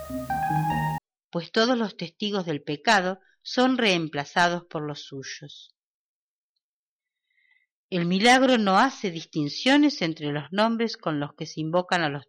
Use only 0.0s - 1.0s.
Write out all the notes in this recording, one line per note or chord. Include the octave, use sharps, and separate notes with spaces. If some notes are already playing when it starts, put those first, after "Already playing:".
Already playing: C#2 D#5
C3
D#2 G5
G#5
D#3
G#5
D#2 A#5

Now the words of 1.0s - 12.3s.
pues todos los testigos del pecado son reemplazados por los suyos. El milagro no hace distinciones entre los nombres con los que se invocan a los